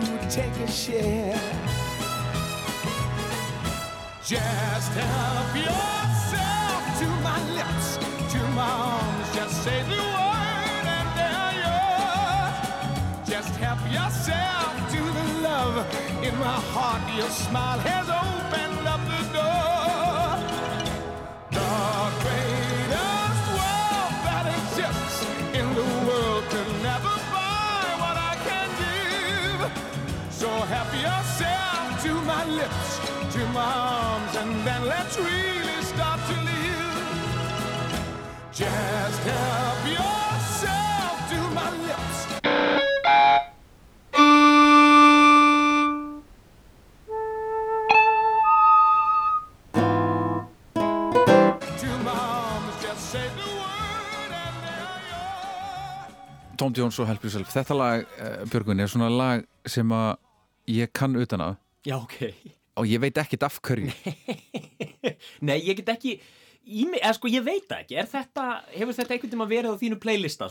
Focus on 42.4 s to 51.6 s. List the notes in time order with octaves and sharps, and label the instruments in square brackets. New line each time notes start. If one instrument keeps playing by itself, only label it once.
[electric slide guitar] D4 B4 C#5
C#5
F5 G#5
[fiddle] D4 D6
[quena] A4
[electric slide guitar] G#5 A5
[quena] D#6
[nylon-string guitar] G#2 E3 B3 F4
G#3 E4
F4 B4
E3 G3 C4 D4 C5